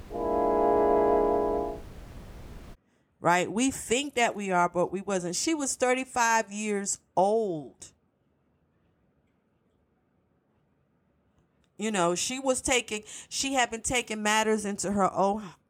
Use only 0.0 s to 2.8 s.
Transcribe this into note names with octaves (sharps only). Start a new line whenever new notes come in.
G#3 A#3 D4 E4 F4 G#4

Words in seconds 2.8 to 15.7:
Right? We think that we are, but we wasn't. She was 35 years old. You know, she was taking, she had been taking matters into her own